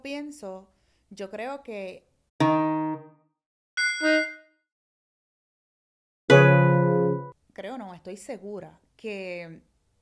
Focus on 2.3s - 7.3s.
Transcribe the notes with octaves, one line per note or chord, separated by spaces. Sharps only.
D#3
F#6 C7
D#4
C#3 F3 C#4 G#4 B4 C#5